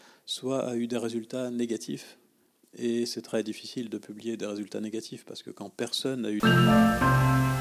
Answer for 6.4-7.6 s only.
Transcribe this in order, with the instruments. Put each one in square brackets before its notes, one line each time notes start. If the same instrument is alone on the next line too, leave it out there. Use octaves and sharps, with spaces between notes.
[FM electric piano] C3 F3 A3 [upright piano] E6 G6 F7
[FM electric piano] B1 F5 A5 [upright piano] D5
[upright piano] C3 C6 G6